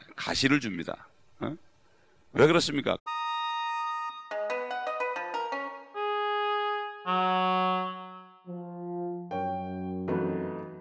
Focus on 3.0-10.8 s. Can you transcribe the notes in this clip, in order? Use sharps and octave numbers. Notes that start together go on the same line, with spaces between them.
A#5 D#6
G#3
B3
F#5
D#5
B4
F3
A#4
C#4
G#4
F#3
F3
F#2 A#4 C#5 G5
F2 E3 A3 D#4 F#4 B4